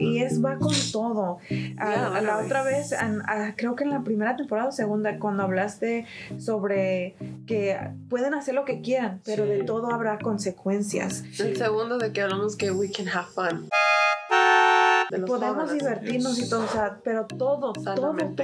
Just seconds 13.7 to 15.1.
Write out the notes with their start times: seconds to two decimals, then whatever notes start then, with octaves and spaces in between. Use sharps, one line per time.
13.72 D#5 F5 G#5
14.31 F#4 A4 G5 A5 A#5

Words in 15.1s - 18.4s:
De los Podemos jóvenes. divertirnos y todo, o sea, pero todo, todo, Sanamente.